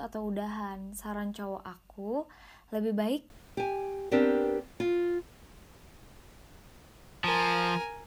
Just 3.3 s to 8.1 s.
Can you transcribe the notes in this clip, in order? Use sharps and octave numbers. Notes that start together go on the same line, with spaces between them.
G4 G#5
B3 C4 D4 G4 A#4
F4
F3 A#4 G#5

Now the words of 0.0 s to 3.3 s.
atau udahan. Saran cowok aku, lebih baik